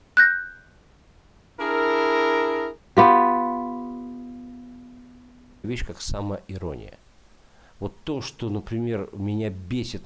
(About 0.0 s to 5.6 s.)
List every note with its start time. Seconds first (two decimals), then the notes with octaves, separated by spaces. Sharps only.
0.17 F#6 G6 A#6
1.60 D4 E4 G#4 A#4
2.97 B3 F4 G4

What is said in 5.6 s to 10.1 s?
вещь, как самоирония. Вот то, что, например, меня бесит